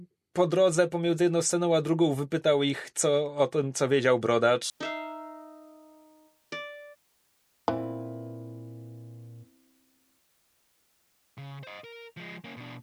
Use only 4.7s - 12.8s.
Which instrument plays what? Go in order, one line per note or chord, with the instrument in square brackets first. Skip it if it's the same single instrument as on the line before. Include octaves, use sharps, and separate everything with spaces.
[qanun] D#4 E5 F5
D5
[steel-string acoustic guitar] A#2 B4 [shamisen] E3 [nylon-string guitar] C4 E4
[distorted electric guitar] C#3
C5 D#5
A#4
F3 G#3
A#3 C#4
B2 D4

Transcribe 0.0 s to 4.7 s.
po drodze pomiędzy jedną sceną a drugą wypytał ich co, o tym, co wiedział Brodacz.